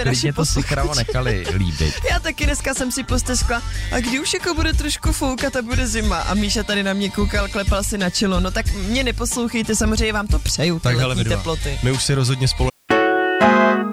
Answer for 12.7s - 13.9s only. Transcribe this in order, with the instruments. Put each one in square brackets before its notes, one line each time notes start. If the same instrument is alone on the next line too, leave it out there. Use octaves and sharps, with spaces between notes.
[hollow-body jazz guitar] E4 A4 C#5 [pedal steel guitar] F#4
[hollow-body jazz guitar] G#3 A#3 D#5 [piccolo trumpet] C5 [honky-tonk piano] E5 G#5 D#6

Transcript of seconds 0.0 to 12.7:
naše klidně to si chravo nechali líbit. Já taky dneska jsem si posteskla, a kdy už jako bude trošku foukat a bude zima. A Míša tady na mě koukal, klepal si na čelo. No tak mě neposlouchejte, samozřejmě vám to přeju, Tak hele, vidva, teploty. my už si rozhodně spolu